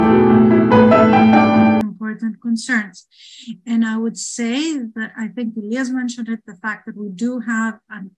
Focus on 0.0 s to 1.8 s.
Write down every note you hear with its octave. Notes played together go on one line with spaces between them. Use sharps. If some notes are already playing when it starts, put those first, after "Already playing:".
Already playing: E2 A3 E4 A4 G5
B2
A2
E4
A2 B4
A3 E5
A2 G5
D4 G5
A2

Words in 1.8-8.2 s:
important concerns. And I would say that I think Elias mentioned it the fact that we do have an